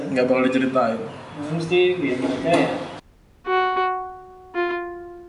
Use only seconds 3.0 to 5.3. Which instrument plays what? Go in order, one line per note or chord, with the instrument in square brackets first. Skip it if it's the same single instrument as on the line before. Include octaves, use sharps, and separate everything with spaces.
[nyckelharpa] F#4
F4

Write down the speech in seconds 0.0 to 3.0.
nggak bakal diceritain. Mesti ya mereka ya.